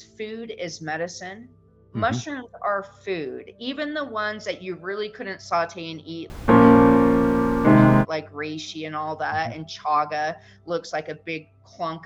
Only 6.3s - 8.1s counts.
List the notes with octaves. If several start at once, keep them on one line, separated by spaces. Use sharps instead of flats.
A#2 F3 A#3 C#4
C3 D#3 G#3